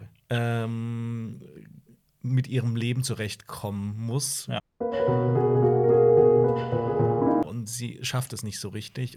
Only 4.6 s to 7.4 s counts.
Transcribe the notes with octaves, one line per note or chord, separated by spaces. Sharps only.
A#3 B4
C#5
B4
B2 A#4
B2 G#4
G#4
A#3 F#4
A#4
A#3 G#4
B2 G#4
A#3 B4
A#2 B4
G#4
A#2 A#4
E4
A#3 D#4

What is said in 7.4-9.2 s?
und sie schafft es nicht so richtig.